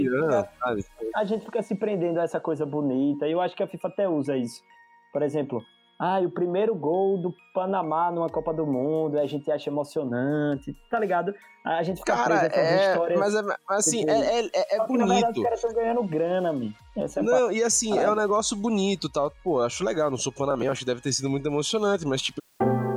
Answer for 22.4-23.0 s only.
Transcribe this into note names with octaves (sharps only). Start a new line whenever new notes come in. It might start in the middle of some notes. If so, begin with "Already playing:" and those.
B2 A3 C4 G4